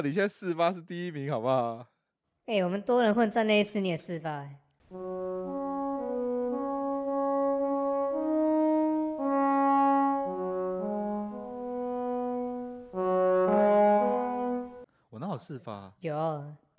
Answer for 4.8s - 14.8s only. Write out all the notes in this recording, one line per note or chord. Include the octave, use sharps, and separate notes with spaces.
F#3
C#4
B3
C#4
C#4
C#4
D#4
C#4
F#3
G#3
B3
F#3
G#3
B3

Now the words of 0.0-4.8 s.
你现在四发是第一名，好不好？哎、欸，我们多人混战那一次你也四发、欸？